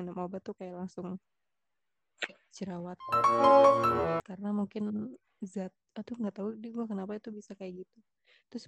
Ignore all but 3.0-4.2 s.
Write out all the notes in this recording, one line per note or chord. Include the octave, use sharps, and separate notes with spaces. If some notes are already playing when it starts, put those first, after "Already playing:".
Already playing: C6
A#2 E6
A#2 C#6
C#4 C6
A#2
A#2 C#6
E2 E6
E3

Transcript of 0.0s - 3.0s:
minum obat tuh kayak langsung jerawat.